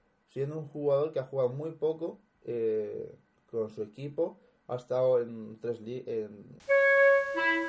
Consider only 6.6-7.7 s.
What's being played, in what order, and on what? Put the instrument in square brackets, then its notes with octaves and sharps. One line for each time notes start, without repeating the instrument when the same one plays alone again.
[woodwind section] C#5
E4